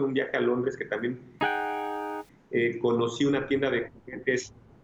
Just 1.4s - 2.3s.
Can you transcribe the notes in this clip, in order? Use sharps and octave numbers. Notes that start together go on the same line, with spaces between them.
D#4 G#4 F#5 G5